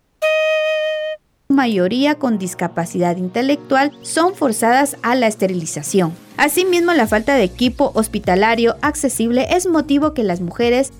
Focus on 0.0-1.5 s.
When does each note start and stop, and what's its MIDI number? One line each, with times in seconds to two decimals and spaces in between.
0.22 1.13 75